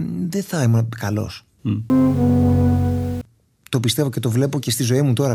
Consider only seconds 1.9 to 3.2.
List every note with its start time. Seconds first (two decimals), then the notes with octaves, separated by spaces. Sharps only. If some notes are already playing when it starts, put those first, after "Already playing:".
Already playing: F#1 F#2 C#3 C4
2.16 B3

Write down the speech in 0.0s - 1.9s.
δεν θα ήμουν καλός.